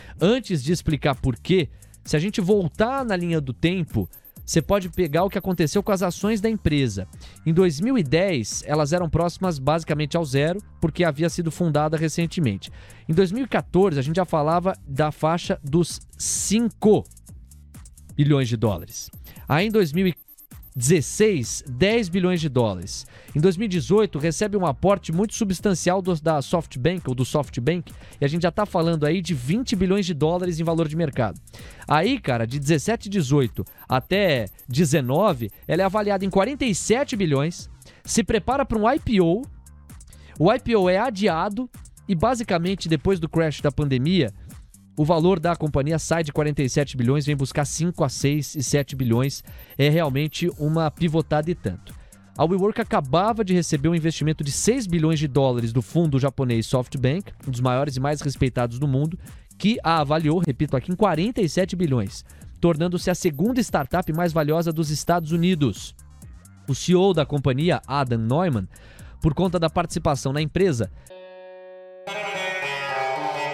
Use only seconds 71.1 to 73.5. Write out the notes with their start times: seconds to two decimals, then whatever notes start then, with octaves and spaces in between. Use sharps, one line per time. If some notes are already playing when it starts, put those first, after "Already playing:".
Already playing: F#3
72.07 G3
72.14 G#3
72.23 G3
72.35 F#3
72.62 C#3
72.89 C3
73.16 D3
73.34 C#3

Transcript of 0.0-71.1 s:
Antes de explicar por que Se a gente voltar na linha do tempo, você pode pegar o que aconteceu com as ações da empresa. Em 2010, elas eram próximas basicamente ao zero, porque havia sido fundada recentemente. Em 2014, a gente já falava da faixa dos 5 bilhões de dólares. Aí em 2014, 16, 10 bilhões de dólares. Em 2018, recebe um aporte muito substancial do, da SoftBank ou do SoftBank, e a gente já está falando aí de 20 bilhões de dólares em valor de mercado. Aí, cara, de 17 e 18 até 19, ela é avaliada em 47 bilhões, se prepara para um IPO. O IPO é adiado e basicamente depois do crash da pandemia, o valor da companhia sai de 47 bilhões, vem buscar 5 a 6 e 7 bilhões. É realmente uma pivotada e tanto. A WeWork acabava de receber um investimento de 6 bilhões de dólares do fundo japonês SoftBank, um dos maiores e mais respeitados do mundo, que a avaliou, repito aqui, em 47 bilhões, tornando-se a segunda startup mais valiosa dos Estados Unidos. O CEO da companhia, Adam Neumann, por conta da participação na empresa,